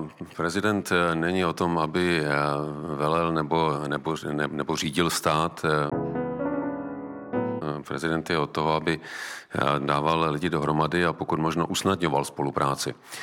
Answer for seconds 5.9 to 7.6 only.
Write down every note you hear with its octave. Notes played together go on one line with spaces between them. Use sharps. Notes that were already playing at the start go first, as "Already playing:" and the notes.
C#2 C#3 E3 B3
B3
C#4
D4
C#4
D4
A2 F#3 B3